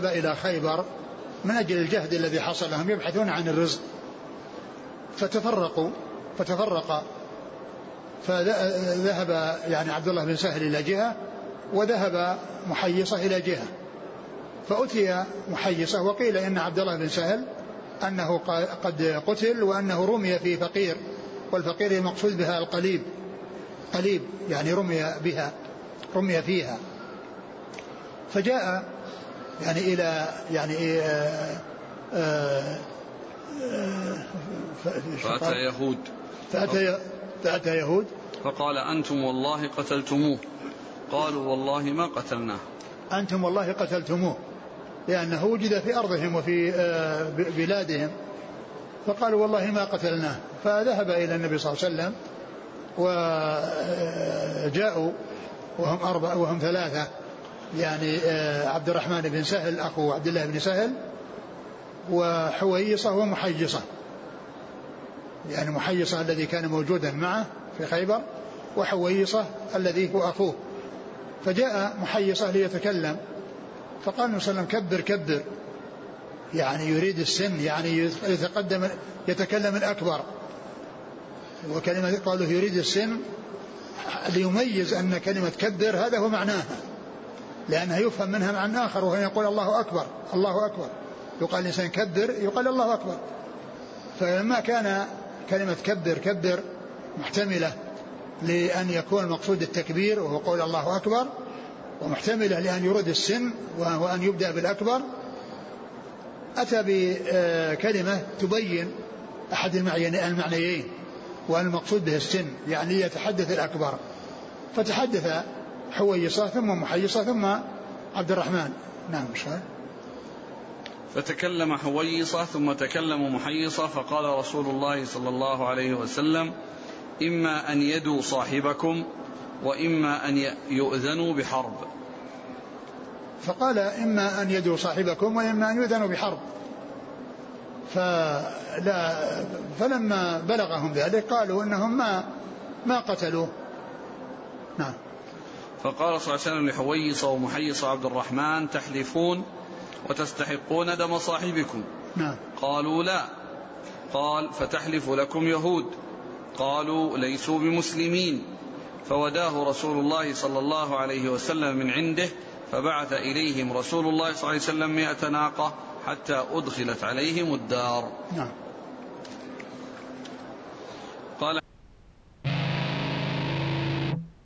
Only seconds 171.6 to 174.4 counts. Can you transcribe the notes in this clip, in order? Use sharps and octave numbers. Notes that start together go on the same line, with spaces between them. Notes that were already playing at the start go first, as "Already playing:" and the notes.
C#3 E3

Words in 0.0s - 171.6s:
إلى خيبر من أجل الجهد الذي حصل لهم يبحثون عن الرزق. فتفرقوا فتفرق فذهب يعني عبد الله بن سهل إلى جهة وذهب محيصة إلى جهة. فأتي محيصة وقيل إن عبد الله بن سهل أنه قد قتل وأنه رمي في فقير والفقير المقصود بها القليب. قليب يعني رمي بها رمي فيها. فجاء يعني إلى يعني آه، آه، آه، فأتى يهود. فأتى فأتى يهود. فقال أنتم والله قتلتموه. قالوا والله ما قتلناه. أنتم والله قتلتموه لأنه وجد في أرضهم وفي بلادهم. فقالوا والله ما قتلناه. فذهب إلى النبي صلى الله عليه وسلم وجاءوا وهم أربعة وهم ثلاثة. يعني آه، عبد الرحمن بن سهل أخو عبد الله بن سهل وحويصة ومحيصة. يعني محيصة الذي كان موجودا معه في خيبر وحويصة الذي هو أخوه. فجاء محيصة ليتكلم. فقال النبي صلى الله عليه وسلم كبر كبر. يعني يريد السن يعني يتقدم يتكلم الأكبر. وكلمة قالوا يريد السن ليميز أن كلمة كبر هذا هو معناها. لأنها يفهم منها معنى آخر وهو يقول الله أكبر الله أكبر. يقال الإنسان كبر يقال الله أكبر. فلما كان كلمة كبر كبر محتملة لأن يكون المقصود التكبير وهو قول الله أكبر ومحتملة لأن يرد السن وهو أن يبدأ بالأكبر أتى بكلمة تبين أحد المعنيين. وأن المقصود به السن يعني يتحدث الأكبر. فتحدث حويصة ثم محيصة ثم عبد الرحمن. نعم شهر فتكلم حويصة ثم تكلم محيصة فقال رسول الله صلى الله عليه وسلم إما أن يدوا صاحبكم وإما أن يؤذنوا بحرب. فقال إما أن يدوا صاحبكم وإما أن يؤذنوا بحرب. فلا فلما بلغهم ذلك قالوا إنهم ما ما قتلوه نعم. فقال صلى الله عليه وسلم لحويص ومحيص عبد الرحمن تحلفون وتستحقون دم صاحبكم؟ نعم. قالوا لا. قال فتحلف لكم يهود. قالوا ليسوا بمسلمين. فوداه رسول الله صلى الله عليه وسلم من عنده فبعث إليهم رسول الله صلى الله عليه وسلم مئة ناقة حتى أدخلت عليهم الدار. نعم. قال